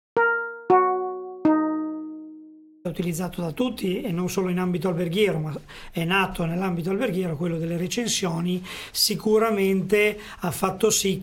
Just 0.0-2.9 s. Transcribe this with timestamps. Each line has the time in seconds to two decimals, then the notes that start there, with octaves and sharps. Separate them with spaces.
0.17 A#4
0.70 F#4
1.45 D#4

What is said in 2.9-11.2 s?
utilizzato da tutti e non solo in ambito alberghiero, ma è nato nell'ambito alberghiero, quello delle recensioni, sicuramente ha fatto sì